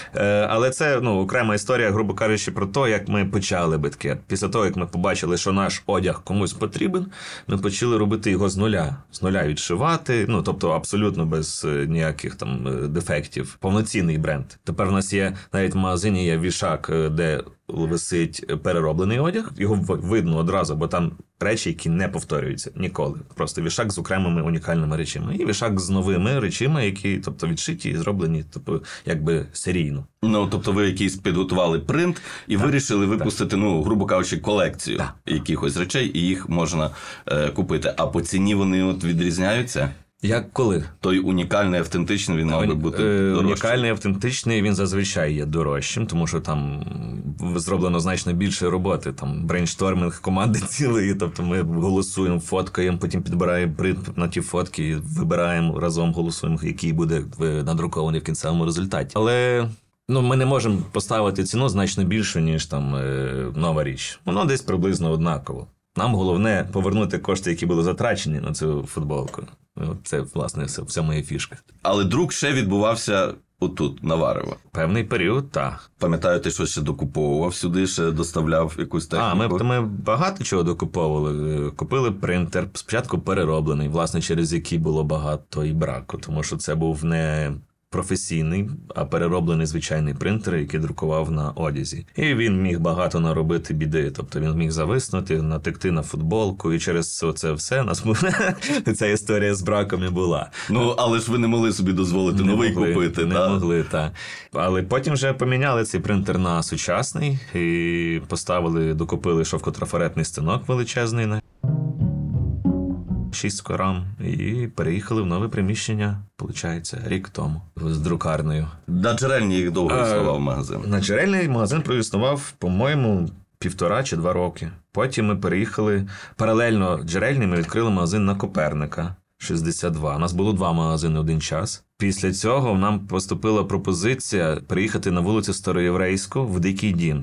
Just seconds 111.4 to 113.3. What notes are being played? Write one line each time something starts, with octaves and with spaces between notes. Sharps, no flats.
C3 D#3
D2 A2 F#3
D2 G2 C3
D#1 F2 F#3 C#4
F1
E1 A#1 F#3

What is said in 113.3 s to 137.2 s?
6 корам і переїхали в нове приміщення, виходить, рік тому з друкарнею. На джерельні їх довго існував магазин. Значить, джерельний магазин проіснував, по-моєму, півтора чи два роки. Потім ми переїхали паралельно джерельний, ми відкрили магазин на Коперника. 62. У нас було два магазини один час. Після цього нам поступила пропозиція переїхати на вулицю Староєврейську в Дикий Дім.